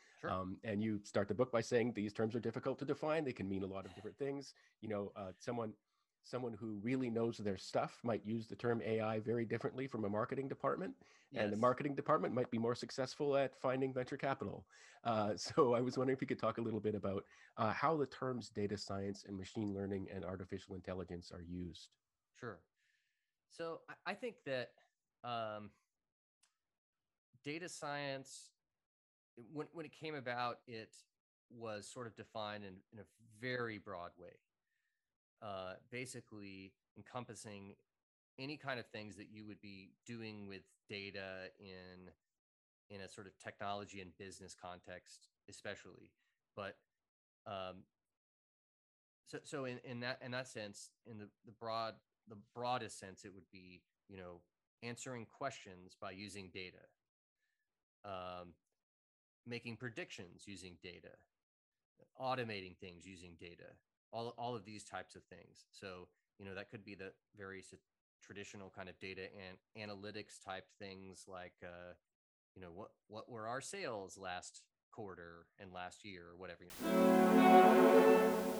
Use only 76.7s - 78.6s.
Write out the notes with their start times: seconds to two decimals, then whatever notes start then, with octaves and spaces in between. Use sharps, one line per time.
76.82 F#3 A3 C4 E4
77.38 F#4
77.94 A4